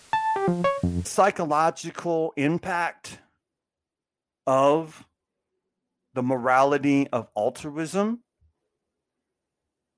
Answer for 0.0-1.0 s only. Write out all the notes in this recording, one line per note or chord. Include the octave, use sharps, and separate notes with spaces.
A5
G4
F3
C#5
F2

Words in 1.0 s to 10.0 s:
psychological impact of the morality of altruism?